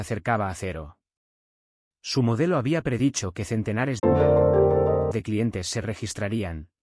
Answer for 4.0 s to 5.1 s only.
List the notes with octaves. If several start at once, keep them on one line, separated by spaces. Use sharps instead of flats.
F2 D3 A3 A4 C5
A#4 D5
A4 C5
G4 A#4
A4 C5
C5 D#5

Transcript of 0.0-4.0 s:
acercaba a cero. Su modelo había predicho que centenares